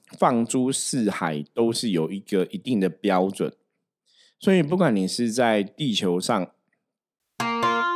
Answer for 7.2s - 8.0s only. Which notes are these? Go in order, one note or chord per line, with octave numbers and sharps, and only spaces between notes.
A#3
F4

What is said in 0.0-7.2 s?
放诸四海都是有一个一定的标准，所以不管你是在地球上。